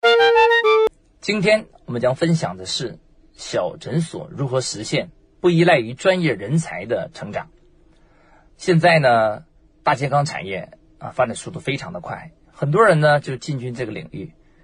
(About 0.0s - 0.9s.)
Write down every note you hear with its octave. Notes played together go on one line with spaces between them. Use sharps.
A#4 F5
G5
A5
A#5
A4 D6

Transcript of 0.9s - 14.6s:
今天我们将分享的是小诊所如何实现不依赖于专业人才的成长。现在呢，大健康产业。啊，发展速度非常的快，很多人呢就进军这个领域，